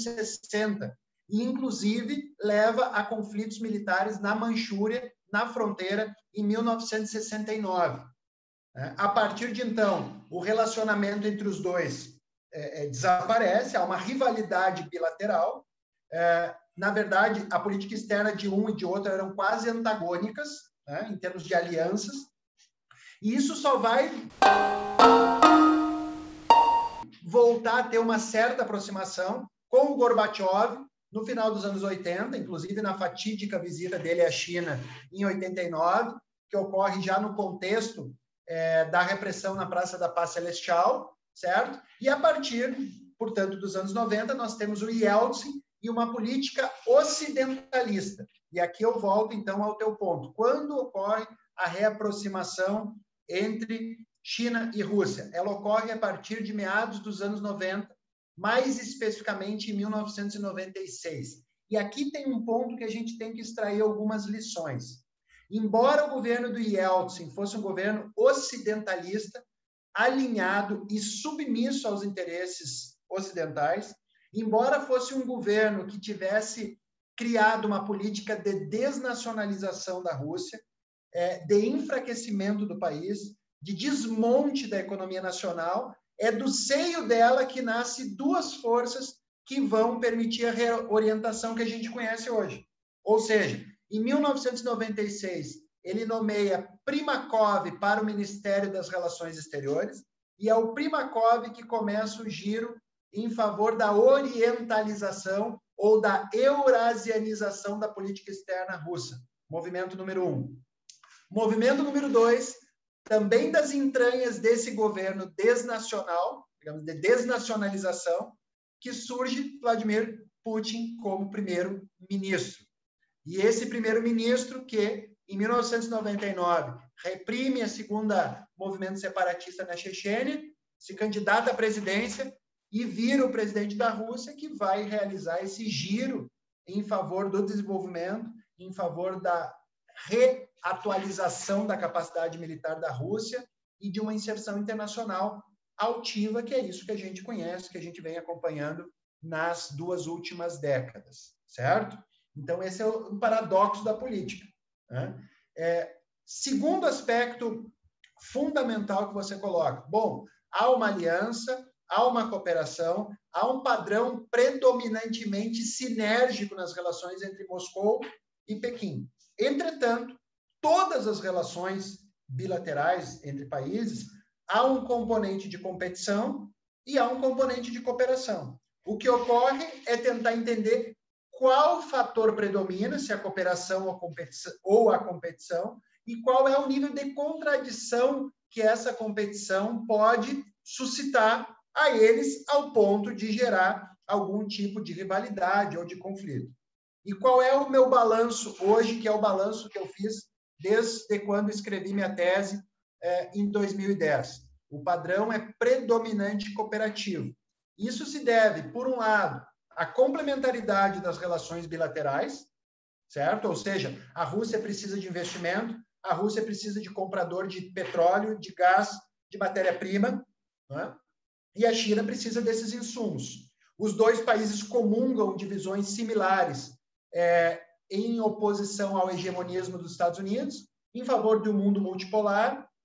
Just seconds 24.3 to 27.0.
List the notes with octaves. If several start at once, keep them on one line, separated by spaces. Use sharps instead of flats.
G#3 G4
F3 C4 A#4
D#4 F4
A#5